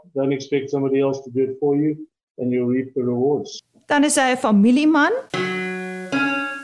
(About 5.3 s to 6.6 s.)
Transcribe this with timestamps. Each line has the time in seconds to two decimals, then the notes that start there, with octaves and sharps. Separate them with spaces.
5.34 F#3
6.12 C#4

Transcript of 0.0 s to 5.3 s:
Don't expect somebody else to do it for you and you'll reap the rewards. Dan is hy 'n familieman